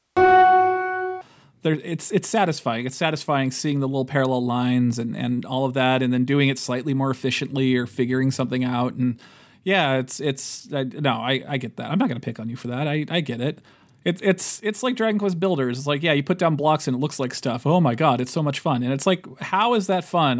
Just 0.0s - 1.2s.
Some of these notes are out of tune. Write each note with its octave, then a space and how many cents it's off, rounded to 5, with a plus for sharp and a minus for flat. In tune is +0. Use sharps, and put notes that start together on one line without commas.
F#4 +0 F#5 +0